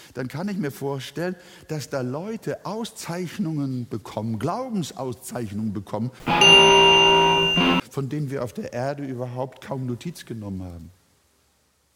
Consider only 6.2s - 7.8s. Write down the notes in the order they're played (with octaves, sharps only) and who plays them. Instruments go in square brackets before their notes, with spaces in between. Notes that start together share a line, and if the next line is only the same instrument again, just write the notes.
[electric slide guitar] A#2 F3 G#5
[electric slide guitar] E3 G4 [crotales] F7
[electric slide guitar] F3 C4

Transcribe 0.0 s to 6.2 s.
Dann kann ich mir vorstellen, dass da Leute Auszeichnungen bekommen, Glaubensauszeichnungen bekommen,